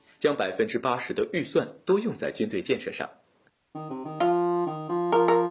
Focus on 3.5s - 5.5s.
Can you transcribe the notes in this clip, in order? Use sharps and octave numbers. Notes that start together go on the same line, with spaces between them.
D#3
C3
D#3
F3 F4
D#3
F3
F3 A#4
A#4